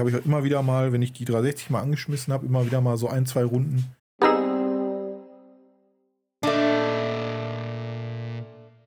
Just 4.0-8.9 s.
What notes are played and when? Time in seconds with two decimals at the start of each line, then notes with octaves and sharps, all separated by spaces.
4.22 G3 B3 C4 D#4 G4 G#4 A#5 E6
6.43 A#2 A3 D4 D#5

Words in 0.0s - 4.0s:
Habe ich auch immer wieder mal, wenn ich die 360 mal angeschmissen habe, immer wieder mal so ein, zwei Runden